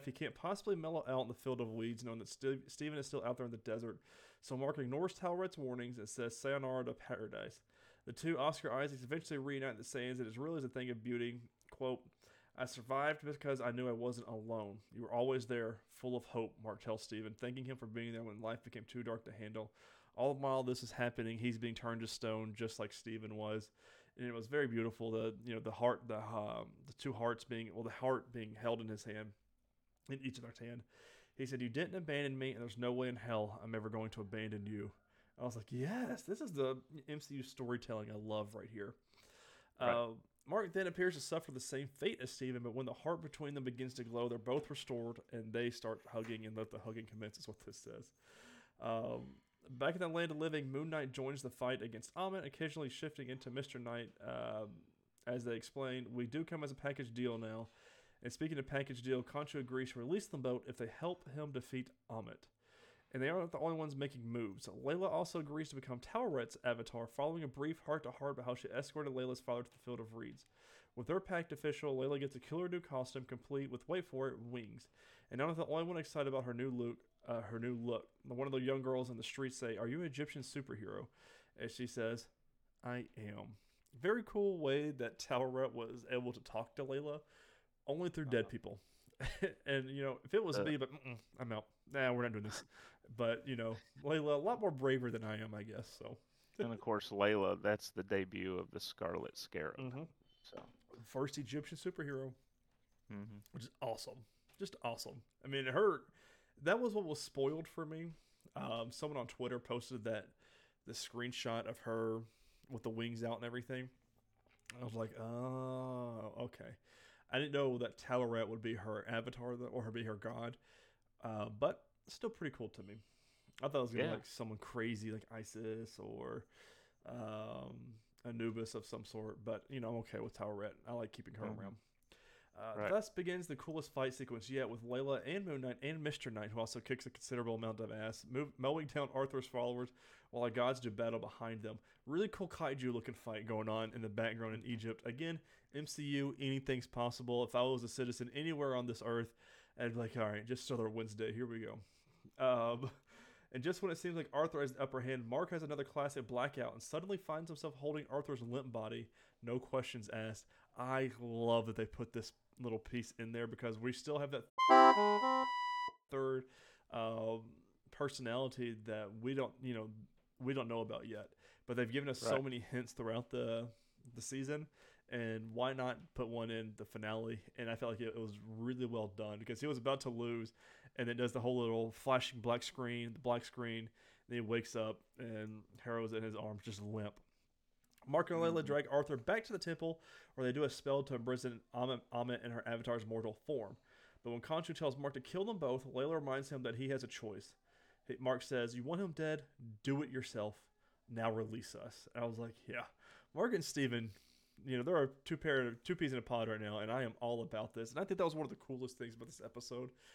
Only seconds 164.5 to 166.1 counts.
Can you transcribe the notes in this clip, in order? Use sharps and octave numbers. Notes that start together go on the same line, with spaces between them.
C6
C4 E4 G4 B5
G#3
C4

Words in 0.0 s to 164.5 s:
He can't possibly mellow out in the field of weeds, knowing that St- Stephen is still out there in the desert. So Mark ignores Talred's warnings and says sayonara to paradise. The two Oscar Isaacs eventually reunite in the sayings that it really a thing of beauty. Quote, I survived because I knew I wasn't alone. You were always there, full of hope, Mark tells Stephen, thanking him for being there when life became too dark to handle. All the while this is happening, he's being turned to stone just like Stephen was and it was very beautiful. The you know the heart, the um, the two hearts being well, the heart being held in his hand, in each of their hand. He said, "You didn't abandon me, and there's no way in hell I'm ever going to abandon you." I was like, "Yes, this is the MCU storytelling I love right here." Right. Uh, Mark then appears to suffer the same fate as Stephen, but when the heart between them begins to glow, they're both restored and they start hugging, and let the hugging commence, is what this says. Um, back in the land of living, Moon Knight joins the fight against Ammit, occasionally shifting into Mr. Knight. Um, as they explained, we do come as a package deal now. And speaking of package deal, Khonshu agrees to release them both if they help him defeat Ammit. And they aren't the only ones making moves. Layla also agrees to become Taweret's avatar, following a brief heart to heart about how she escorted Layla's father to the field of reeds. With her pact official, Layla gets a killer new costume complete with, wait for it, wings. And not the only one excited about her new look, uh, her new look. One of the young girls in the street say, "Are you an Egyptian superhero?" And she says, "I am." Very cool way that Taweret was able to talk to Layla, only through dead people. and you know, if it was Uh. me, but I'm out. Nah, we're not doing this. But you know, Layla a lot more braver than I am, I guess. So And of course, Layla, that's the debut of the Scarlet Scarab. Mm-hmm. So, first Egyptian superhero, hmm which is awesome, just awesome. I mean, her that was what was spoiled for me. Um, someone on Twitter posted that the screenshot of her with the wings out and everything. I was like, oh, okay. I didn't know that Talaret would be her avatar or her be her god, uh, but still pretty cool to me. I thought it was gonna be like someone crazy like Isis or um, Anubis of some sort, but you know I'm okay with Talaret. I like keeping her Mhm. around. Uh, Right. Thus begins the coolest fight sequence yet with Layla and Moon Knight and Mr. Knight, who also kicks a considerable amount of ass, move, mowing down Arthur's followers while the gods do battle behind them. Really cool kaiju looking fight going on in the background in Egypt. Again, MCU, anything's possible. If I was a citizen anywhere on this earth, I'd be like, all right, just Southern Wednesday, here we go. Um, and just when it seems like Arthur has the upper hand, Mark has another classic blackout and suddenly finds himself holding Arthur's limp body. No questions asked. I love that they put this little piece in there because we still have that